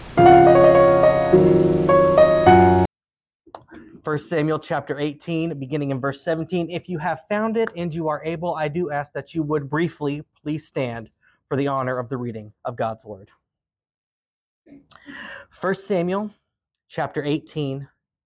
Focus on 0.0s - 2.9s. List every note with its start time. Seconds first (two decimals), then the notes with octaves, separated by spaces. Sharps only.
0.17 F2 C#3 F3 F5
0.26 F#5
0.32 F5
0.47 D#5
0.55 C#5
0.64 D#5
0.75 C#5
1.03 D#5
1.32 F2 D#3 F#3
1.89 C#5
2.18 D#5
2.46 F#2 F3 F#5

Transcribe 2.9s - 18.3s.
1 Samuel chapter 18, beginning in verse 17. If you have found it and you are able, I do ask that you would briefly please stand for the honor of the reading of God's word. 1 Samuel chapter 18,